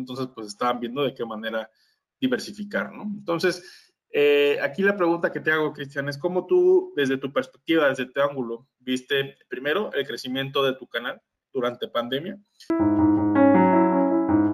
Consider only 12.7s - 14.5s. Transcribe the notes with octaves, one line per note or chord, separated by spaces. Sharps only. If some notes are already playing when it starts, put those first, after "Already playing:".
Already playing: E4
G#2
G#2
G#2
C#4
F#3
E4
C#4
E4
G#2